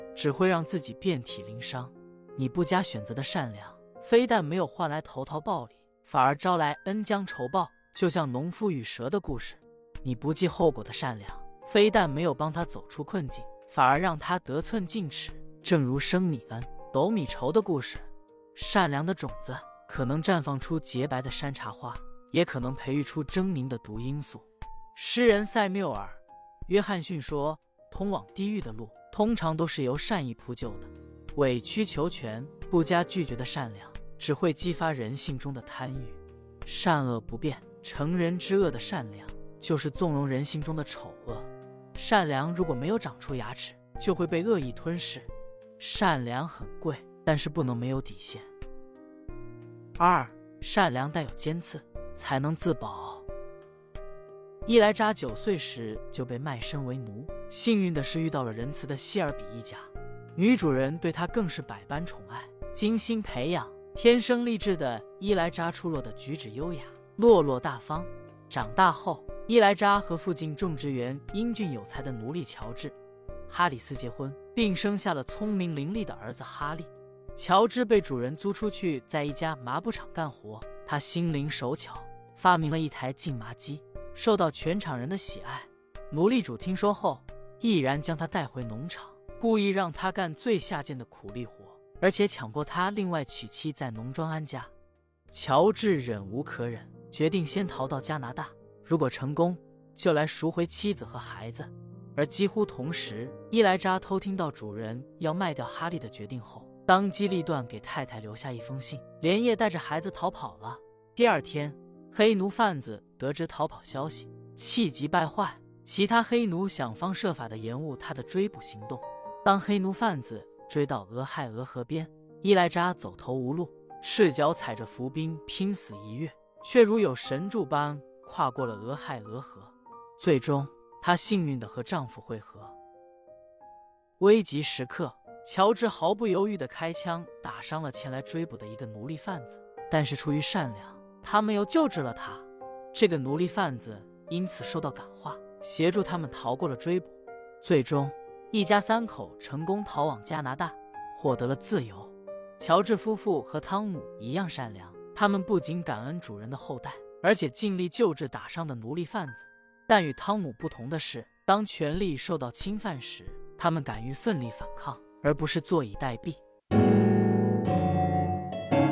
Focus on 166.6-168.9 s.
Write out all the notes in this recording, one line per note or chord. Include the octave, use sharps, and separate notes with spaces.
A2 E3 G3 G#3 B3 F#4
F#2 D3 F3
E5
C#3 E3 C#4 D#4 F5 A5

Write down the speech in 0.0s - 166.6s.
只会让自己遍体鳞伤。你不加选择的善良，非但没有换来投桃报李，反而招来恩将仇报。就像农夫与蛇的故事，你不计后果的善良，非但没有帮他走出困境，反而让他得寸进尺。正如生米恩，斗米仇的故事，善良的种子可能绽放出洁白的山茶花，也可能培育出狰狞的毒罂粟。诗人塞缪尔。约翰逊说：“通往地狱的路，通常都是由善意铺就的。委曲求全、不加拒绝的善良，只会激发人性中的贪欲。善恶不变、成人之恶的善良，就是纵容人性中的丑恶。善良如果没有长出牙齿，就会被恶意吞噬。善良很贵，但是不能没有底线。二，善良带有尖刺，才能自保。”伊莱扎九岁时就被卖身为奴，幸运的是遇到了仁慈的希尔比一家，女主人对他更是百般宠爱，精心培养。天生丽质的伊莱扎出落的举止优雅，落落大方。长大后，伊莱扎和附近种植园英俊有才的奴隶乔治·哈里斯结婚，并生下了聪明伶俐的儿子哈利。乔治被主人租出去，在一家麻布厂干活，他心灵手巧，发明了一台净麻机。受到全场人的喜爱，奴隶主听说后，毅然将他带回农场，故意让他干最下贱的苦力活，而且强迫他另外娶妻在农庄安家。乔治忍无可忍，决定先逃到加拿大。如果成功，就来赎回妻子和孩子。而几乎同时，伊莱扎偷听到主人要卖掉哈利的决定后，当机立断给太太留下一封信，连夜带着孩子逃跑了。第二天，黑奴贩子得知逃跑消息，气急败坏。其他黑奴想方设法的延误他的追捕行动。当黑奴贩子追到俄亥俄河边，伊莱扎走投无路，赤脚踩着浮冰拼死一跃，却如有神助般跨过了俄亥俄河。最终，她幸运的和丈夫会合。危急时刻，乔治毫不犹豫的开枪打伤了前来追捕的一个奴隶贩子，但是出于善良，他们又救治了他。这个奴隶贩子因此受到感化，协助他们逃过了追捕。最终。一家三口成功逃往加拿大，获得了自由。乔治夫妇和汤姆一样善良，他们不仅感恩主人的后代，而且尽力救治打伤的奴隶贩子。但与汤姆不同的是，当权力受到侵犯时，他们敢于奋力反抗，而不是坐以待毙。